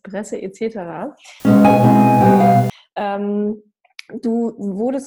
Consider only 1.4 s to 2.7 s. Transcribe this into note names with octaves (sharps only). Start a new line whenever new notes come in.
B2 G#3 C#4
G#5
B2 G#3 C4 E4
B2 G3 B3 G5
F5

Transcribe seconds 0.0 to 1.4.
Presse etc.